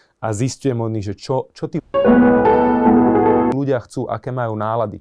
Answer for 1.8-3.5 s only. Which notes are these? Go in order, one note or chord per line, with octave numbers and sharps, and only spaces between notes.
C#5
B1 A2 G#3 B3 B4
A4
B1 A2 G#3 B3 A4
G#4
F#4
G#4
A4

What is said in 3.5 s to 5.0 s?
ľudia chcú, aké majú nálady,